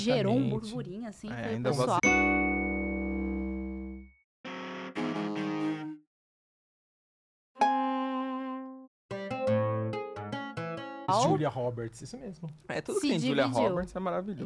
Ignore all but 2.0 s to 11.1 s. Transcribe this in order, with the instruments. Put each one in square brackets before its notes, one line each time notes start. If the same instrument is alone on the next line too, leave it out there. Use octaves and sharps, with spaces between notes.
[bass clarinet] C2 [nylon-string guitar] B3 D4 F#4 [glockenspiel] C#7
[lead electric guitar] F#3 C4
[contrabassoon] G#2 [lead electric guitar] E3 F3 [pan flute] B3
[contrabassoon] G#2 [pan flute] G#3
[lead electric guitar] D#3 [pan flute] G3
[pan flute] D#4
[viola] C4 [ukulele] G#5
[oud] G3
C4
A2
G#4
G#2
C#4
E3
C#4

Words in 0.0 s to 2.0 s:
gerou um burburinho, assim. É, ainda pessoal.